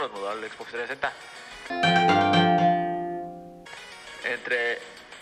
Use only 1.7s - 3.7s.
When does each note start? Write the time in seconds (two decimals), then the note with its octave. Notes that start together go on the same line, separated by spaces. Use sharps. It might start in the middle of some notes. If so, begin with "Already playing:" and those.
Already playing: C4 F4
1.83 F3 G5
1.96 G5
2.08 G2 F5
2.21 G5
2.33 F3 G5
2.58 F3